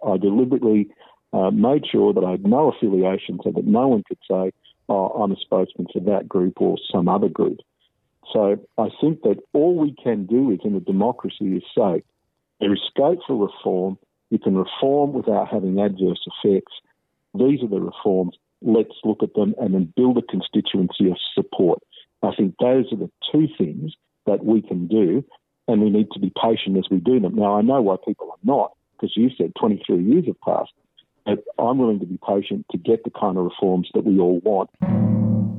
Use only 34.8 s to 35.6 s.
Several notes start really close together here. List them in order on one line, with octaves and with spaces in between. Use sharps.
F#3 G3 A2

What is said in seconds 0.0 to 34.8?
I deliberately uh, made sure that I had no affiliation so that no one could say oh, I'm a spokesman for that group or some other group. So I think that all we can do is in a democracy is say there is scope for reform. You can reform without having adverse effects. These are the reforms. Let's look at them and then build a constituency of support. I think those are the two things that we can do, and we need to be patient as we do them. Now, I know why people are not, because you said 23 years have passed. I'm willing to be patient to get the kind of reforms that we all want,